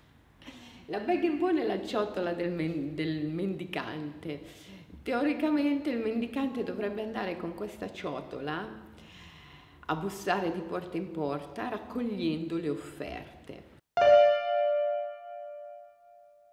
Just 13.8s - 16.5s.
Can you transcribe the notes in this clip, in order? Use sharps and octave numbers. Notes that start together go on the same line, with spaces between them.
D5 F5